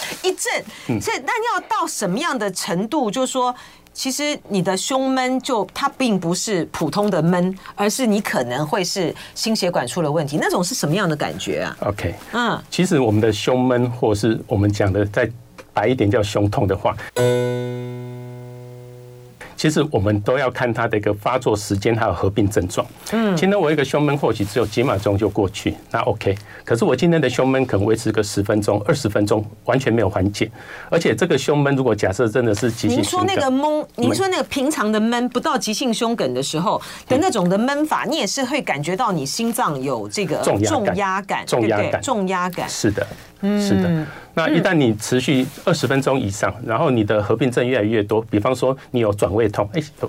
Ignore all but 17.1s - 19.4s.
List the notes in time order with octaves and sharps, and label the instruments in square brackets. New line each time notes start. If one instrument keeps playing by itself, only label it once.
[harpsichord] B2 B4